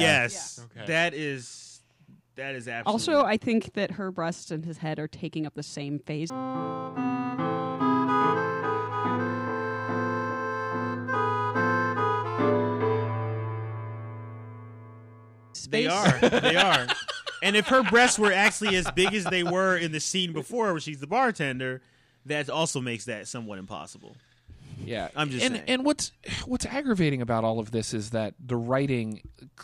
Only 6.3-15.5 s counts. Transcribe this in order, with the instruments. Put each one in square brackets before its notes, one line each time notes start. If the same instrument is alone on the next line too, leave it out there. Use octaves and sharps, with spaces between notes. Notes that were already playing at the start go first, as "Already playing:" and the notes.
Already playing: [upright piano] C3 [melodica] C4
[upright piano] E3 A3
[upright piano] C3 [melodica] B3
[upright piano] E3 A3 [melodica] C4
[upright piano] C3 [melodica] E4 G#4
[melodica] G#4 B4
[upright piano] E3 A3
[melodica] A4 C5
[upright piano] A2 [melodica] G#4 B4
[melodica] G#4 B4
[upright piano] F3 B3
[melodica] A4 C5
[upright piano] A2
F3 B3
A2
F3 B3
[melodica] C5
[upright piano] A2 [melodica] G#4 B4
[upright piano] F3 B3 [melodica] A4 C5
[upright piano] A2 [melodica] G#4 B4
[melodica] F4 A4
[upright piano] F3 B3 D4 G#4
[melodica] E4
[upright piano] A2 [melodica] E4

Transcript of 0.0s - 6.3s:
Yes, Yeah. Okay. that is That is absolutely. Also, I think that her breasts and his head are taking up the same phase